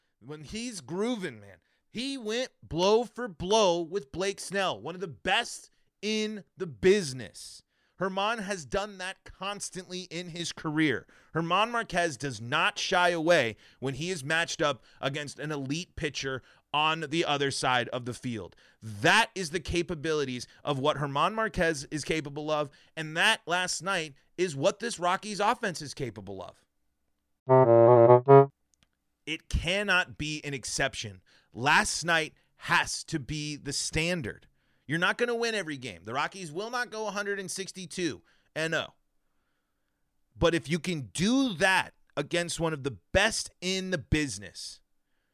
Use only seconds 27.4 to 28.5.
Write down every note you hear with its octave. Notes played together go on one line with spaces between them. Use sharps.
C3
A#2
B2
A#2
B2
C#3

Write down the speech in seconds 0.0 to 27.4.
when he's grooving, man. He went blow for blow with Blake Snell, one of the best in the business. Germán has done that constantly in his career. Germán Márquez does not shy away when he is matched up against an elite pitcher on the other side of the field. That is the capabilities of what Germán Márquez is capable of. And that last night is what this Rockies offense is capable of.